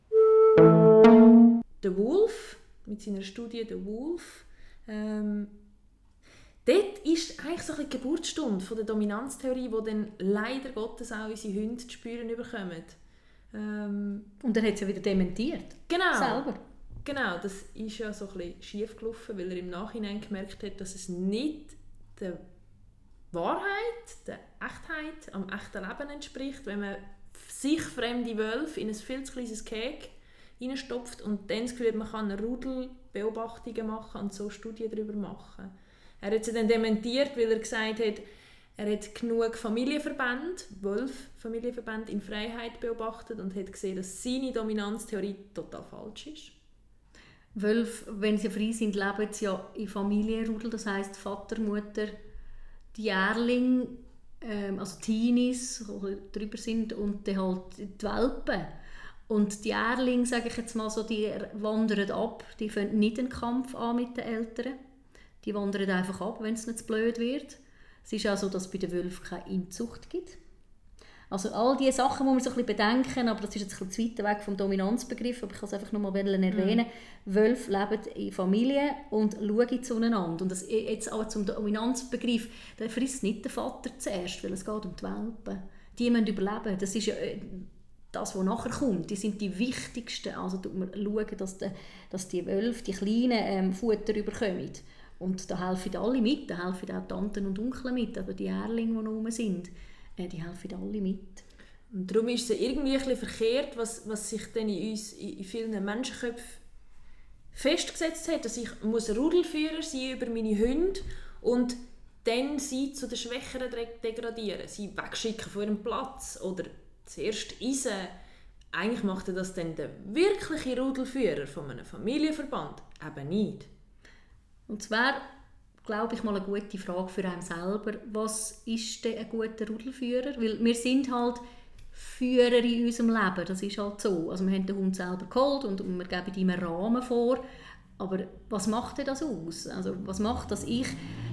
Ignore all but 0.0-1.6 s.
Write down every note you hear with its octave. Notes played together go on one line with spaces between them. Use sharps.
A4
E3 A3
A#3